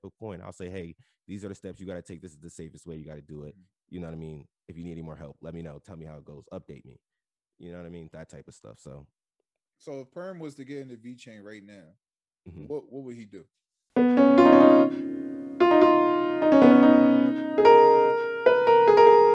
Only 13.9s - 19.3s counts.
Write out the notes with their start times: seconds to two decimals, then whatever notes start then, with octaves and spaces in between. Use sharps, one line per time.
13.96 B3
14.17 C#4
14.38 F4
14.45 D#4
14.53 C#4
14.60 D#4
15.60 F4
15.71 D#4
15.81 F4
16.42 D#4
16.52 C#4
16.62 B3
16.71 C#4
16.83 D#4
17.58 G#4
17.65 A#4
18.46 B4
18.67 A#4
18.88 G#4
18.97 A#4
19.07 G#4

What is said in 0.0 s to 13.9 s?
of coin? I'll say, hey, these are the steps you got to take. This is the safest way you got to do it. Mhm. You know what I mean? If you need any more help, let me know. Tell me how it goes. Update me. You know what I mean? That type of stuff. So So if Perm was to get into VeChain right now, mhm. what what would he do?